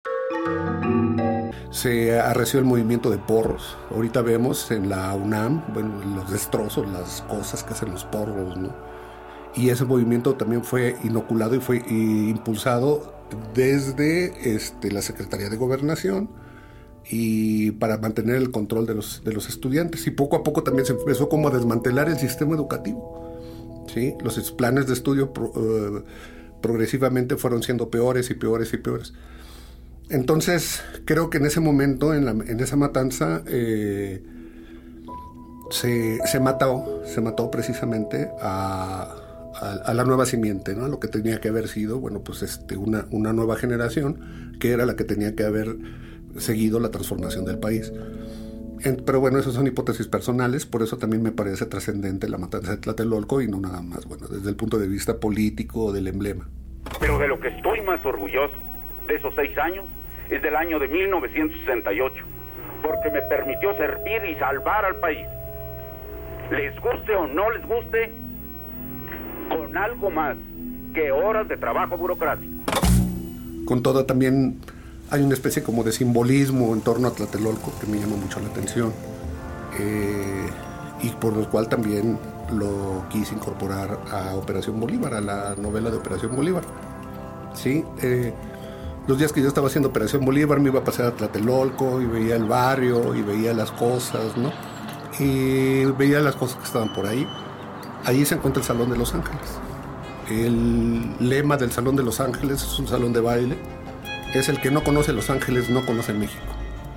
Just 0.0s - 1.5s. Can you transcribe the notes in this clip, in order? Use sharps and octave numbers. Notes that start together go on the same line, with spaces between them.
A#4 C5 C#6 E6 F#6
E4 B4 A5 A#6
F#2 E3 A#4 D6 D#6 F#6
G#3 B3
G#2 A#3 E4 F#4
A#4 C#5 D5 F#5 G5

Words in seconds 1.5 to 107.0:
Se arreció el movimiento de porros. Ahorita vemos en la UNAM, bueno, los destrozos, las cosas que hacen los porros, ¿no? Y ese movimiento también fue inoculado y fue impulsado desde este, la Secretaría de Gobernación y para mantener el control de los, de los estudiantes. Y poco a poco también se empezó como a desmantelar el sistema educativo. ¿sí? Los planes de estudio... Uh, progresivamente fueron siendo peores y peores y peores. Entonces, creo que en ese momento, en, esa matanza, eh, se, mató, se mató precisamente a, la nueva simiente, ¿no? Lo que tenía que haber sido, bueno, pues este, una, una nueva generación, que era la que tenía que haber seguido la transformación del país. Pero bueno, esas son hipótesis personales, por eso también me parece trascendente la matanza de Tlatelolco y no nada más, bueno, desde el punto de vista político del emblema. Pero de lo que estoy más orgulloso de esos seis años es del año de 1968, porque me permitió servir y salvar al país. Les guste o no les guste, con algo más que horas de trabajo burocrático. Con todo también hay una especie como de simbolismo en torno a Tlatelolco que me llama mucho la atención eh, y por lo cual también lo quise incorporar a Operación Bolívar, a la novela de Operación Bolívar. Sí, eh, los días que yo estaba haciendo Operación Bolívar me iba a pasar a Tlatelolco y veía el barrio y veía las cosas, ¿no? Y veía las cosas que estaban por ahí. Allí se encuentra el Salón de Los Ángeles. El lema del Salón de Los Ángeles es un salón de baile. Es el que no conoce Los Ángeles, no conoce México.